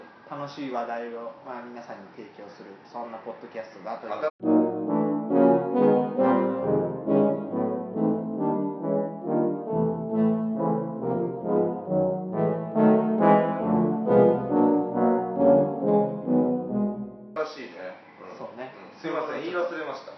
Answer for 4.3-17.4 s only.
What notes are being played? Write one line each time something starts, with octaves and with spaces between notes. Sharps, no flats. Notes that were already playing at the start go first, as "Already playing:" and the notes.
A#2 F#3 A#3 D#4
E3 A3 D4
C#3 F3 A#3 C#4 F#4
D#3 G#3 B3
A#2 G3 C4
F2 C3 D#3 G#3
G2 D#3 G#3 C#4 E4
A2 F#3 B3
G#2 E3 A3 C4 D#4
D#3 G3 A#3 D4
E3 G#3 C#4
D#3 G3 A#3 D4 F4
E2 C3 E3 A3
A2 E3 A3
C#3 E3 A3 C4 E4
D2 C3 F3 A#3
G#2 F3 G#3 B3
F#2 D#3 F#3
A2 E3 G#3
D#3 F#3 A3
E3 G#3 C4 D#4
F#2 D3 F3 A3
C2 C3 F3 G#3 B3
B2 F#3 A#3 D4
B2 F#3 A#3
F2 D3 G3 A#3 C#4
C#3 E3 G#3 C4
G#2 D#3 F#3 B3
C2 B2 G#3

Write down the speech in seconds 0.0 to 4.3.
う楽しい話題を、まあ、皆さんに提供するそんなポッドキャストだという。